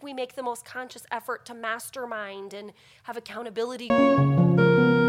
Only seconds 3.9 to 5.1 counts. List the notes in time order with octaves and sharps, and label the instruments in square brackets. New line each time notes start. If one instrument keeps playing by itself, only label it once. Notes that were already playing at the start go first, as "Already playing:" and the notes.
Already playing: [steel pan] A#3 [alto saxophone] C#5
[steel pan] C#4
C#3
F3
[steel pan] G#3 [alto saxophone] A#4
[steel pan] B3